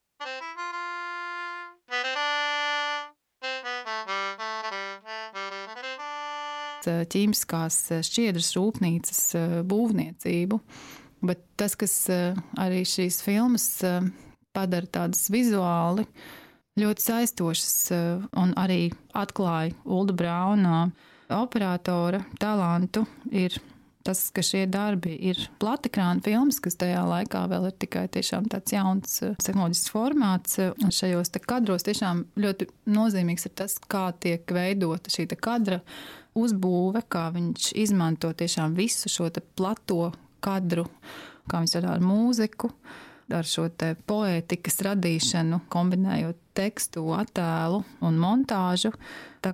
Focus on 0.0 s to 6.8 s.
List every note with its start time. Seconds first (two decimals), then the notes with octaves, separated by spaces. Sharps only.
0.21 D4
0.25 C4
0.41 E4
0.57 F4
0.72 F4
1.91 B3
2.04 C4
2.15 D4
3.43 C4
3.64 B3
3.86 A3
4.08 G3
4.39 A3
4.62 A3
4.71 G3
5.03 A3
5.35 G3
5.50 G3
5.66 A3
5.75 B3
5.82 C4
5.99 D4